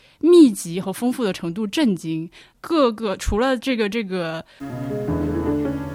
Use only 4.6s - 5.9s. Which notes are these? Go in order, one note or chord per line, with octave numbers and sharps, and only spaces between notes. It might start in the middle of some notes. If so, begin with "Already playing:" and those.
Already playing: C#3
B2
G#3
E2 D3
D3
A3
E3
D3 D4
D3 C#4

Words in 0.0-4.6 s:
密集和丰富的程度震惊。各个除了这个这个